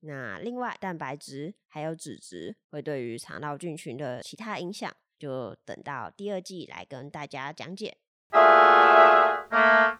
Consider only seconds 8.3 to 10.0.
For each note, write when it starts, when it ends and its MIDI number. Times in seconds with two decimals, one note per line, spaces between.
8.34 9.39 46
8.34 9.39 57
8.34 9.39 65
8.34 9.39 66
8.34 9.39 68
8.34 9.39 76
9.52 9.84 57
9.52 9.84 58